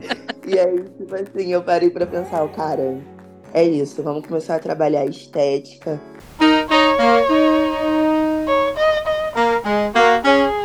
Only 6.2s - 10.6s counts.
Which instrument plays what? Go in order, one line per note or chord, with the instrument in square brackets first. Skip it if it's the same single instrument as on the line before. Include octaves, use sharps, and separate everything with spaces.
[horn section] D#4 [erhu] A#4
[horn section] D#4 [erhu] C#5
[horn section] A#3
D#4
[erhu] C#5
D#5
D#5
[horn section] A#3 [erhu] A#4
[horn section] G#3 [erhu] G#4
[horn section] A#3 [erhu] F#4
[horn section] C#4 [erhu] G#4